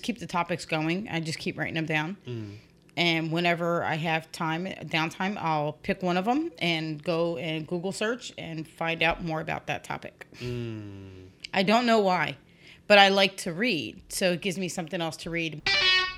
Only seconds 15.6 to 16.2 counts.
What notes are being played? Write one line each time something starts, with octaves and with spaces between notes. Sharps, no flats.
G4
D5
F#4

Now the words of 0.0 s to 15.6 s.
keep the topics going. I just keep writing them down. Mm. And whenever I have time, downtime, I'll pick one of them and go and Google search and find out more about that topic. Mm. I don't know why, but I like to read. So it gives me something else to read